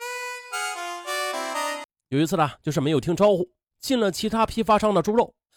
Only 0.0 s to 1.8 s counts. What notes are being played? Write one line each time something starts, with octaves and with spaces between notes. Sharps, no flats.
B4
G#4 F#5 F6
F4
F#4 D5
C4 E4
D4 D#5 A#5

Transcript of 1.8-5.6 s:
有一次呢，就是没有听招呼，进了其他批发商的猪肉，